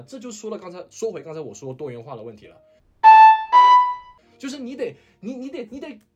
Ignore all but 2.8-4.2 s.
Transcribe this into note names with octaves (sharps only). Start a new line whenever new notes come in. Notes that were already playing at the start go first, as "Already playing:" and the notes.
A5
B5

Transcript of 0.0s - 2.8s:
这就说了刚才说回刚才我说多元化的问题了，